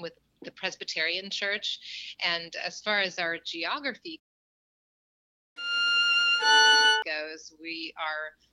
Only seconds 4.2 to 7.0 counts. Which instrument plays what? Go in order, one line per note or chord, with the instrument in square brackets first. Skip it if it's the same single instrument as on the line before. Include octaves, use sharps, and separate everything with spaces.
[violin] F6
A4 F#6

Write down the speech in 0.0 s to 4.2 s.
with the Presbyterian Church, and as far as our geography